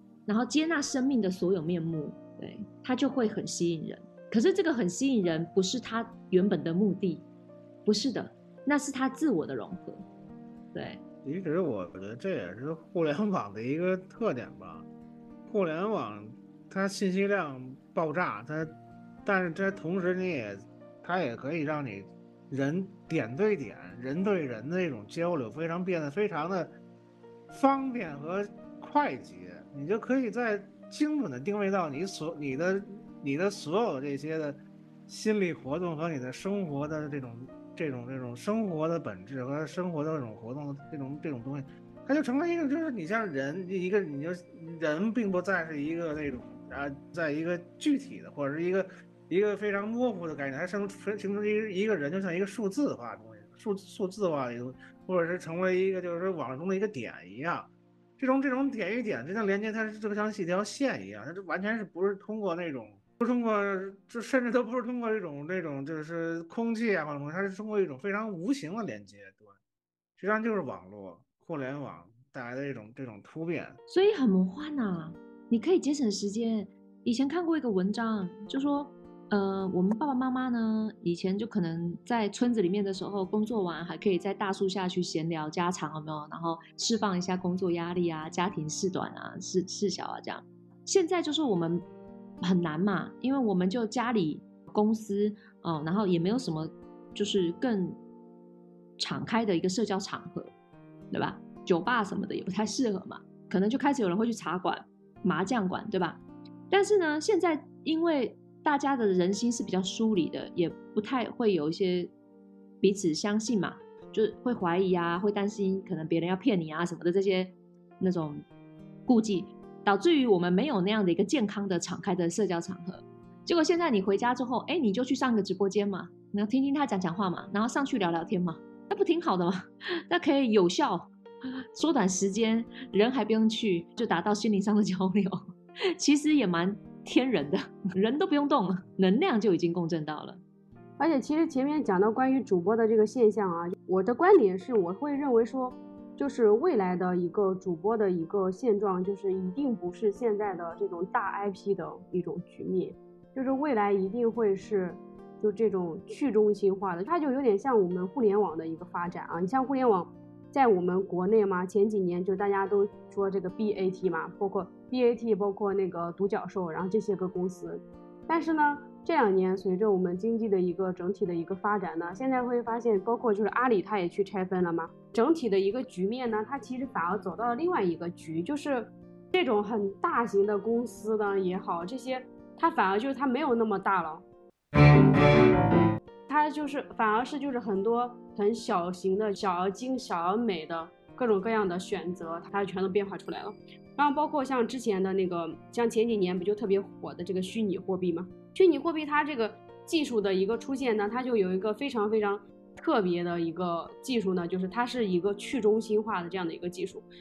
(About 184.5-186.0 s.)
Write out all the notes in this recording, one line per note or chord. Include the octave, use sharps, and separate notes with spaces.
D2 D3
C3 G3
B1 D3
B2 A3
A1
A2 F3 A3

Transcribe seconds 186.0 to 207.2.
它就是反而是就是很多很小型的小而精、小而美的各种各样的选择，它全都变化出来了。然后包括像之前的那个，像前几年不就特别火的这个虚拟货币吗？虚拟货币它这个。技术的一个出现呢，它就有一个非常非常特别的一个技术呢，就是它是一个去中心化的这样的一个技术。